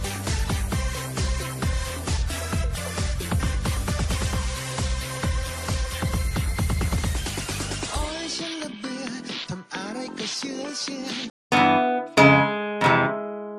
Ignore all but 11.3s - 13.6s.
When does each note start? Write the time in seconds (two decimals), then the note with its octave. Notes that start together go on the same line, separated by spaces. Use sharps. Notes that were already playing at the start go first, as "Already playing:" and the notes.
11.52 G2 E3 B3
12.17 F2 C#3 G#3
12.81 F2 C3 E3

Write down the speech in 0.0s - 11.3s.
เชื่อ